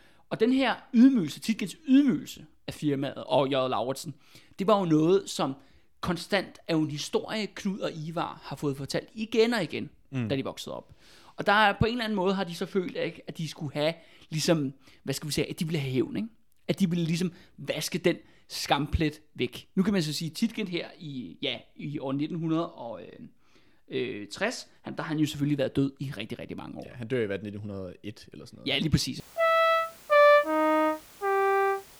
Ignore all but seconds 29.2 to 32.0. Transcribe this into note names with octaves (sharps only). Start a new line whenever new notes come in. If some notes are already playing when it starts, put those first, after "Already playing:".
E5
D5
D#4
G4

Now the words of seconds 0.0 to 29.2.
Og den her ydmygelse, Titgens ydmygelse af firmaet og J. Lauritsen, det var jo noget, som konstant er jo en historie, Knud og Ivar har fået fortalt igen og igen, mm. da de voksede op. Og der er på en eller anden måde har de så følt, ikke, at de skulle have, ligesom, hvad skal vi sige, at de ville have hævn, ikke? At de ville ligesom vaske den skamplet væk. Nu kan man så sige, Titgen her i, ja, i år 1960, han, der har han jo selvfølgelig været død i rigtig, rigtig mange år. Ja, han dør i hvad, 1901 eller sådan noget. Ja, lige præcis.